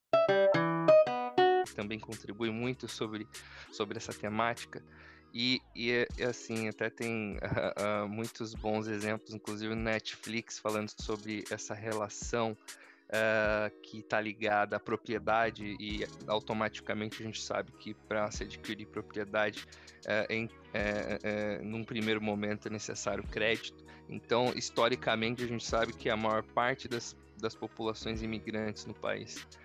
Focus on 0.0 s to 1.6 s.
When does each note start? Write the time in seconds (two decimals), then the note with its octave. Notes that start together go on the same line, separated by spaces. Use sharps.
0.13 E5
0.28 G3
0.54 E3
0.88 D#5
1.07 B3
1.38 F#4